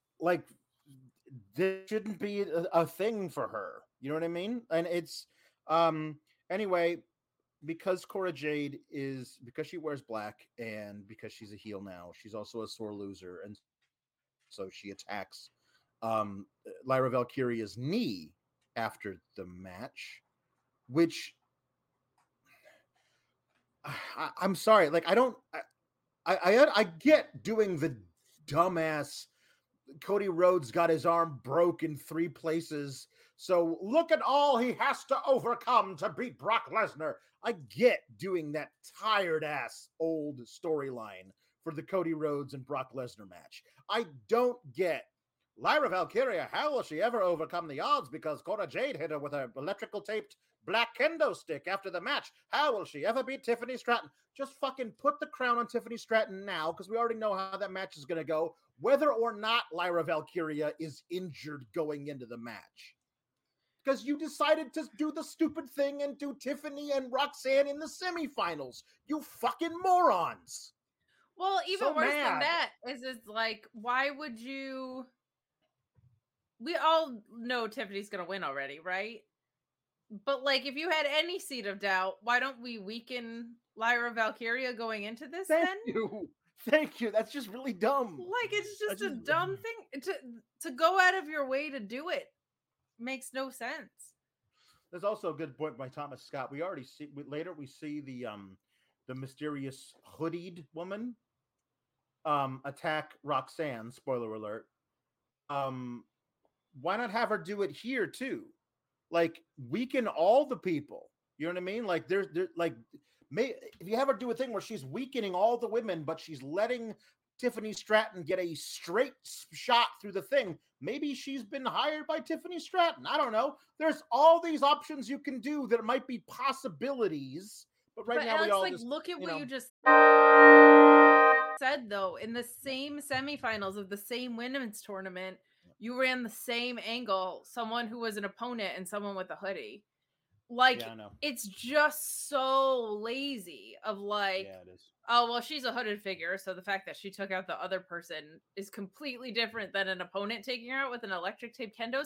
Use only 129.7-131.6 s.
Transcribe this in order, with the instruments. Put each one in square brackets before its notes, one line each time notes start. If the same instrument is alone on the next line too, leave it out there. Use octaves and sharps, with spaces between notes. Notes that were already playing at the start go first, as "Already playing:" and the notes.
[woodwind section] D4 A#4 [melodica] C5 D#5 G5